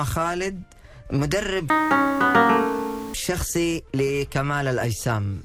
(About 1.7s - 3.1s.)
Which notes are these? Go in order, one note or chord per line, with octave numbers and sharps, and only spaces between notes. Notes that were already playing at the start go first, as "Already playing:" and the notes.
Already playing: D#4
C#4
B3
A#3
A3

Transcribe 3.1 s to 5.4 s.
شخصي لكمال الأجسام.